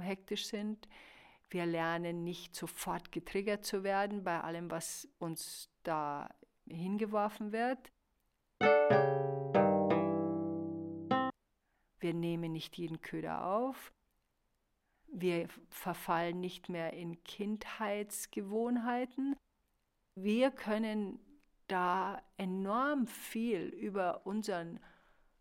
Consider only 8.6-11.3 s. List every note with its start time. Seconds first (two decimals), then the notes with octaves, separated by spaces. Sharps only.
8.61 D4 A4 F#5
8.90 C#3 G4
9.54 G2 D#3
9.90 E3
11.11 C4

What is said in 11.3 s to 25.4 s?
Wir nehmen nicht jeden Köder auf. Wir verfallen nicht mehr in Kindheitsgewohnheiten. Wir können da enorm viel über unseren